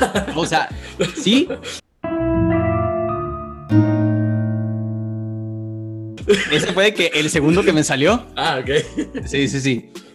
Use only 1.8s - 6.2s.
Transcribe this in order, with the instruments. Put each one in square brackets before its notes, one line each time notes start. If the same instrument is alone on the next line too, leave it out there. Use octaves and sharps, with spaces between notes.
[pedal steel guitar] E4
[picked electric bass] B1
F2 A2 F3
[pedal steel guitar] F4 E5 D6
[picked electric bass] D2 [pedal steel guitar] D#6
[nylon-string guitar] A2 D#4